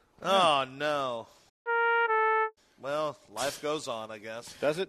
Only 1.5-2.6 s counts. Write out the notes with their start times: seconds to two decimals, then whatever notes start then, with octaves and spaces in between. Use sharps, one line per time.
1.68 A#4
2.08 A4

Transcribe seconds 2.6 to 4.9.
Well, life goes on, I guess. Does it?